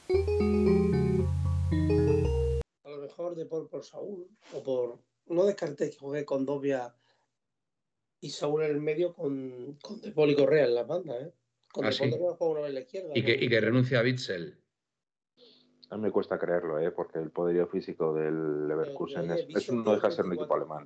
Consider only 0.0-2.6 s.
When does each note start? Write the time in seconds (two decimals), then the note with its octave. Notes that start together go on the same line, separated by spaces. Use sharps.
0.10 F#4
0.14 E2 G4
0.28 G#4
0.40 G#3 F#4
0.54 G#4
0.66 F3 G4
0.92 C#3 F#4
1.19 F2
1.45 F2
1.71 E3 D#4
1.90 G#4
1.98 C3
2.07 A4
2.24 C#2 A#4